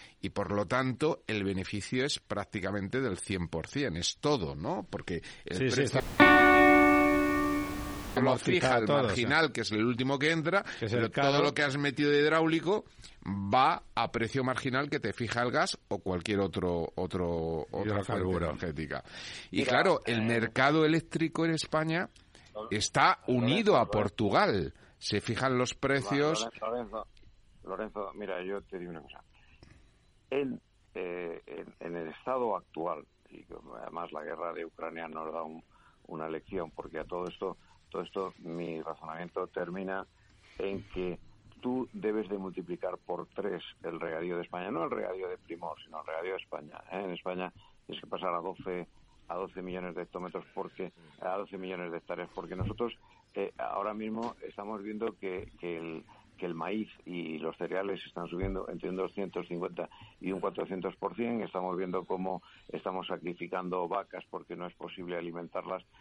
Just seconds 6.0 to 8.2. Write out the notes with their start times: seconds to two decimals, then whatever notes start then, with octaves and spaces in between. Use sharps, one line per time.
6.20 D4 F#4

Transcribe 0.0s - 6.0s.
Y por lo tanto, el beneficio es prácticamente del 100%. Es todo, ¿no? Porque el sí, precio